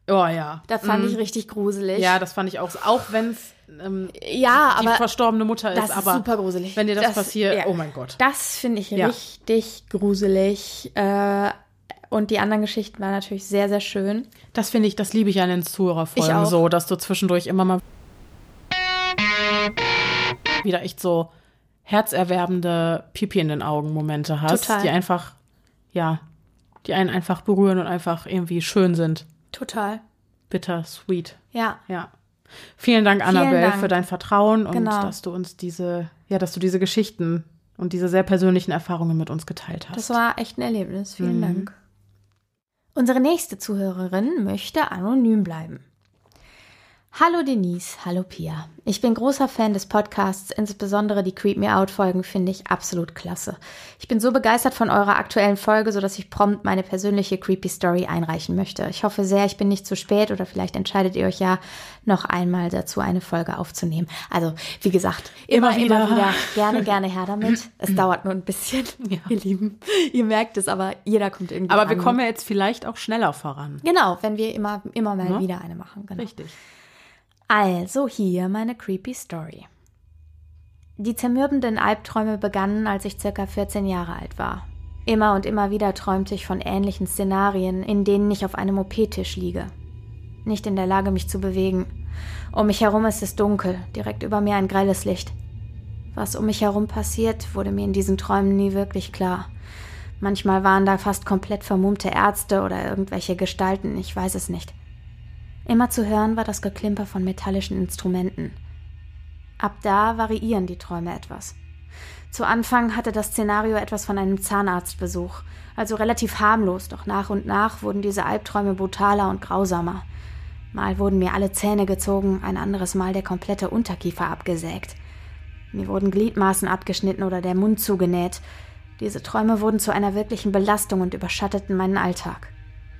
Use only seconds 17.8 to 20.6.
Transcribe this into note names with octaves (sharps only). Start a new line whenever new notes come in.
F#4
G#3
B2 A#4
D3 A#4